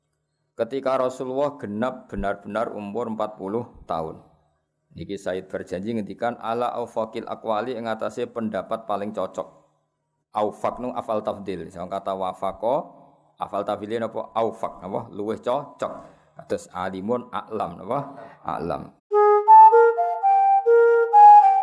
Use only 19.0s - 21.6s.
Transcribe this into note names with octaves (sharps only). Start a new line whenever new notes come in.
G#4
A5
A#4
F5
G5
A#4
G#5
G5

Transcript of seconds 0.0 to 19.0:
Ketika Rasulullah genap benar-benar umur 40 tahun. Niki Said berjanji ngendikan ala aufakil akwali ing atase pendapat paling cocok aufak nu afal tafdil. Sing kata wafako afal tafdil napa aufak napa luwih cocok. Terus alimun a'lam napa? A'lam.